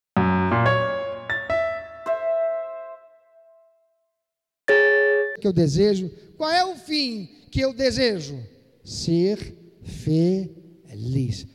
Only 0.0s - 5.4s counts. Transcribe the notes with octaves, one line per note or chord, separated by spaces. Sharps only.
F#2
A#2
C#5
A6
E5
C5 E5
G#4 C#5 A6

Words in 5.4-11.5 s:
que eu desejo, qual é o fim que eu desejo? Ser feliz.